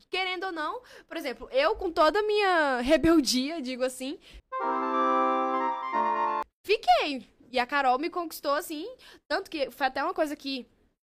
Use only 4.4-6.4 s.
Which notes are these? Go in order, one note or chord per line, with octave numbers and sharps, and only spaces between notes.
C5
C4 E4 G4 A#4
C5
A5
D6
C6
A#5
D6
C6
A3 D4 F4 A#5
A#5
A#5
A5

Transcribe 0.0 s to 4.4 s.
Querendo ou não, por exemplo, eu com toda a minha rebeldia, digo assim,